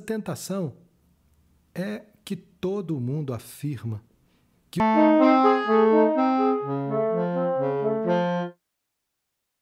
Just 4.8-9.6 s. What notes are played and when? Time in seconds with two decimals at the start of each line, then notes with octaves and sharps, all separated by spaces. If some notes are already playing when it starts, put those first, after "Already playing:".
Already playing: A3
4.95 D#4
5.20 C4
5.44 G#4
5.67 A3
5.91 D#4
6.15 C4
6.38 G#4
6.62 C#3
6.86 A3
7.10 F3
7.34 C4
7.57 C#3
7.81 A3
8.05 F3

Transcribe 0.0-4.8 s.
tentação é que todo mundo afirma que